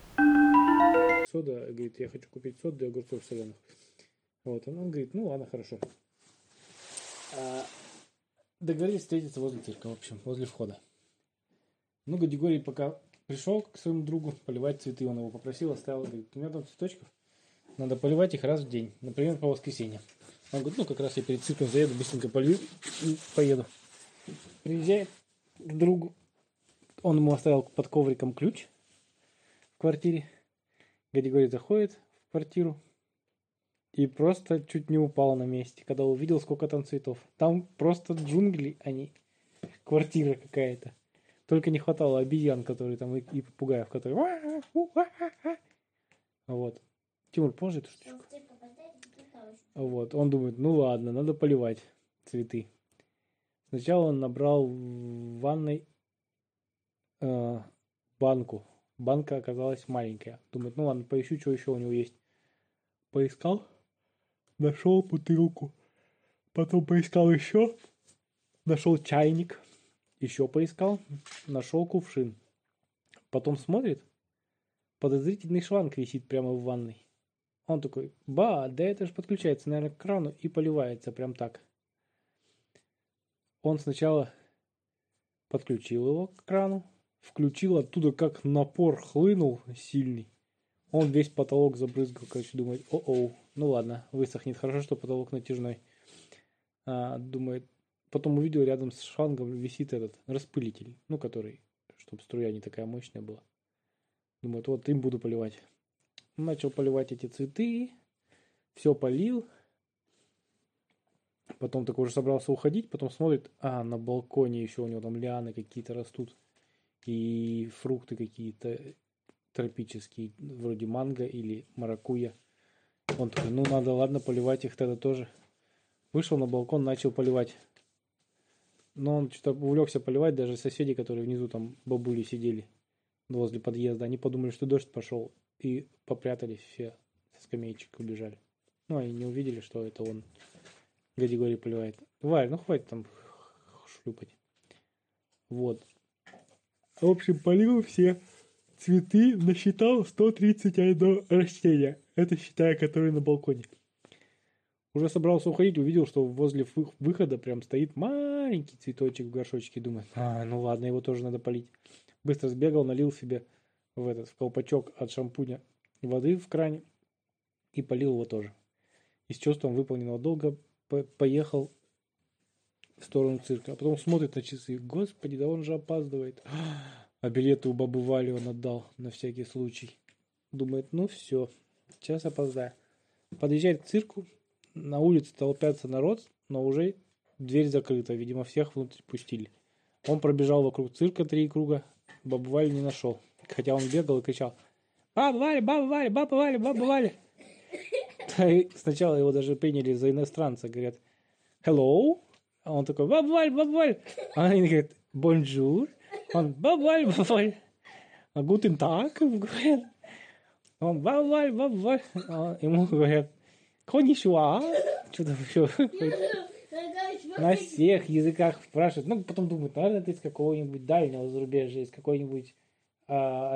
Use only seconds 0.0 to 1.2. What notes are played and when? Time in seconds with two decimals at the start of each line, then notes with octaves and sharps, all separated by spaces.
0.18 D4
0.35 D4
0.54 B5
0.68 E4
0.80 F5
0.94 B4
1.09 C7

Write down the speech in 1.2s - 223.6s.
сода. Говорит, я хочу купить соду и огурцов соленых. Вот, она говорит, ну ладно, хорошо. А, договорились встретиться возле цирка, в общем, возле входа. Ну, Гадигорий пока пришел к своему другу поливать цветы, он его попросил, оставил, говорит, у меня там цветочков, надо поливать их раз в день, например, по воскресеньям. Он говорит, ну, как раз я перед цирком заеду, быстренько полью и поеду. Приезжает к другу, он ему оставил под ковриком ключ в квартире. Гадигорий заходит в квартиру и просто чуть не упал на месте, когда увидел, сколько там цветов. Там просто джунгли, а квартира какая-то. Только не хватало обезьян, которые там, и, попугаев, которые... Вот. Тимур, положи эту штучку. Вот, он думает, ну ладно, надо поливать цветы. Сначала он набрал в ванной э, банку. Банка оказалась маленькая. Думает, ну ладно, поищу, что еще у него есть. Поискал, нашел бутылку. Потом поискал еще, нашел чайник. Еще поискал, нашел кувшин. Потом смотрит, подозрительный шланг висит прямо в ванной. Он такой, ба, да это же подключается, наверное, к крану и поливается прям так. Он сначала подключил его к крану, включил оттуда, как напор хлынул сильный. Он весь потолок забрызгал, короче, думает, о-оу, ну ладно, высохнет, хорошо, что потолок натяжной. А, думает, потом увидел рядом с шлангом висит этот распылитель, ну, который, чтобы струя не такая мощная была. Думает, вот им буду поливать. Начал поливать эти цветы, все полил. Потом такой уже собрался уходить, потом смотрит, а, на балконе еще у него там лианы какие-то растут. И фрукты какие-то тропические, вроде манго или маракуя. Он такой, ну надо, ладно, поливать их тогда тоже. Вышел на балкон, начал поливать. Но он что-то увлекся поливать, даже соседи, которые внизу там бабули сидели возле подъезда, они подумали, что дождь пошел, и попрятались все со скамеечек, убежали. Ну, они не увидели, что это он Гадигорий поливает. Варь, ну хватит там шлюпать. Вот. В общем, полил все цветы, насчитал 131 растения. Это считая, которые на балконе. Уже собрался уходить, увидел, что возле вы- выхода прям стоит маленький цветочек в горшочке. Думает, а, ну ладно, его тоже надо полить. Быстро сбегал, налил себе в этот в колпачок от шампуня воды в кране и полил его тоже. И с чувством выполненного долга по- поехал в сторону цирка. А потом смотрит на часы. Господи, да он же опаздывает. А билеты у бабы Вали он отдал на всякий случай. Думает, ну все, сейчас опоздаю. Подъезжает к цирку. На улице толпятся народ, но уже дверь закрыта. Видимо, всех внутрь пустили. Он пробежал вокруг цирка три круга. Бабу Валю не нашел. Хотя он бегал и кричал. Баба Валя, баба Валя, баба Валя, баба Валя. И Сначала его даже приняли за иностранца. Говорят, hello. А он такой, баба Валя. А они говорят, bonjour. Он, баба Валя. А guten Tag, говорят. Он, баба Валя. А Ему говорят, конишуа. Что-то еще. На всех языках спрашивают. Ну, потом думают, наверное, ты из какого-нибудь дальнего зарубежья, из какой-нибудь а,